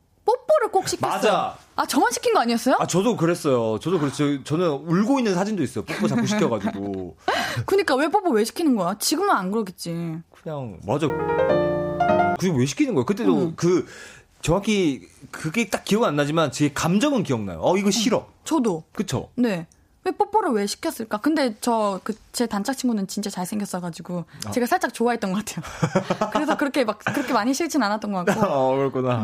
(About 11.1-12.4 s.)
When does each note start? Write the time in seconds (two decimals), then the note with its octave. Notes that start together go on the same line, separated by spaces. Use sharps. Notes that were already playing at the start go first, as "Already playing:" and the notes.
Already playing: F2 D#3 A#4
11.19 G#4
11.28 A#4
11.38 C5
11.48 F2 D3 F3 D5
12.00 F5
12.08 G2 F3 D#5
12.19 F5